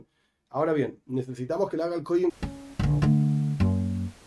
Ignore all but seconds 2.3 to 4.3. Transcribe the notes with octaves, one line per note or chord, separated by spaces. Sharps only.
C#4
A#1 D3
D3 A3
F#2 A#3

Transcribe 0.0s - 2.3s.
Ahora bien, necesitamos que le haga el Coin